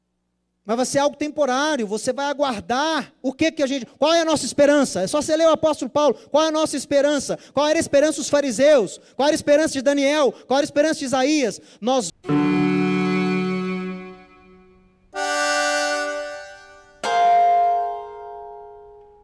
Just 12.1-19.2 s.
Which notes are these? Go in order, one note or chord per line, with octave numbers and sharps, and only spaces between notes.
D3 F#3
D4 G4 F#5
G#4 A#4 C5 F5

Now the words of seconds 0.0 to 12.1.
mas vai ser algo temporário, você vai aguardar o que que a gente. Qual é a nossa esperança? É só você ler o apóstolo Paulo. Qual é a nossa esperança? Qual era a esperança dos fariseus? Qual era a esperança de Daniel? Qual era a esperança de Isaías? Nós